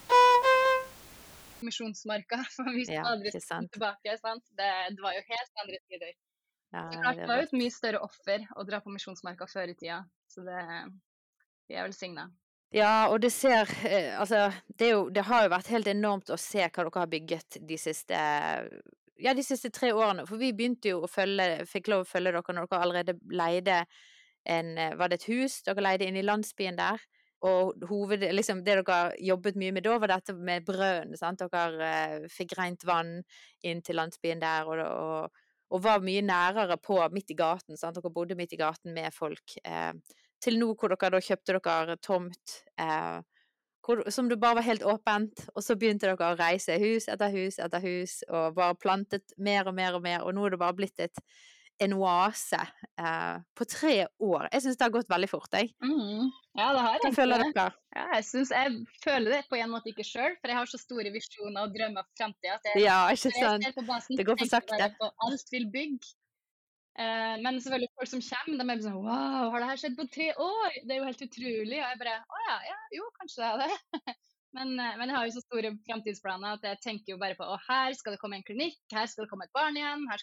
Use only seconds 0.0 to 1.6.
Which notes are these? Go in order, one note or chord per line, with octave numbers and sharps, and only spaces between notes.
B4
C5